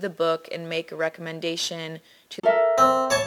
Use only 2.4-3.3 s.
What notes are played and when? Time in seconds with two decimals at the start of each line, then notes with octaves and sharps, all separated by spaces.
2.43 A4 A#4 E5
2.78 C4
3.10 C#5 A5 C#6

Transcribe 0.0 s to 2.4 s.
the book and make a recommendation to